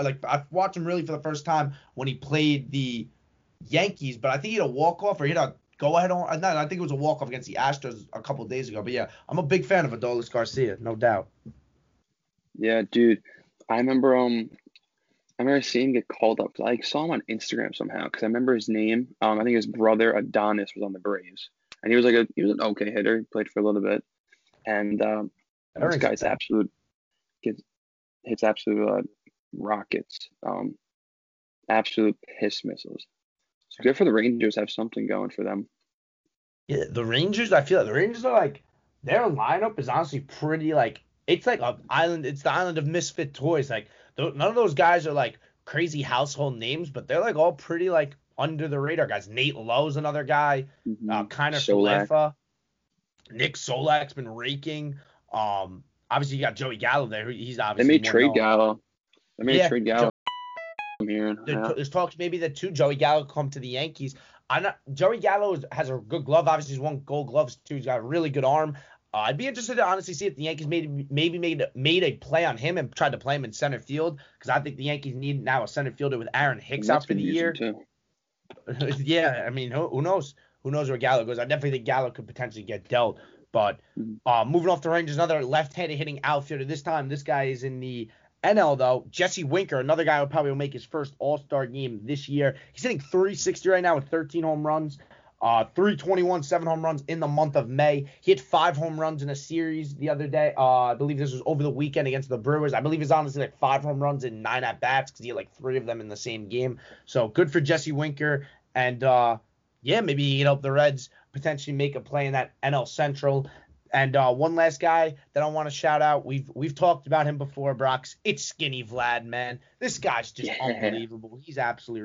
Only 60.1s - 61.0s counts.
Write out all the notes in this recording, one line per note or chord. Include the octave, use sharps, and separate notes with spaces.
B5
E5
G#5